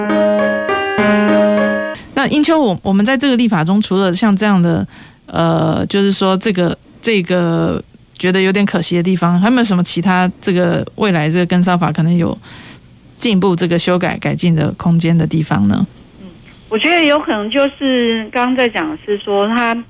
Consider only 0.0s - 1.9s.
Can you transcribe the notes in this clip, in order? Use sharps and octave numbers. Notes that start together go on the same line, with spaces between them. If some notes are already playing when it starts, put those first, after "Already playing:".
Already playing: G#3
D#4
C#5
G4
G#3
D#4
C#5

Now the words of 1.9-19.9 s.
那英秋，我我们在这个立法中，除了像这样的，呃，就是说这个这个觉得有点可惜的地方，还有没有什么其他这个未来这个跟烧法可能有进一步这个修改改进的空间的地方呢？嗯，我觉得有可能就是刚刚在讲的是说，他